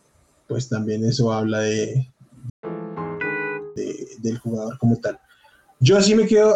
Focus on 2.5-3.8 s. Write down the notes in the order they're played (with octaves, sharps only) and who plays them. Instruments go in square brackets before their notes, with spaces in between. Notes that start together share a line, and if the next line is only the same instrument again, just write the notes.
[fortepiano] E3 F3 A3 [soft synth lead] G#3
[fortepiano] E2 G#2 C6 [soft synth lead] G#4
[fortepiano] D3 D#3 G#3 [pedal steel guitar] B4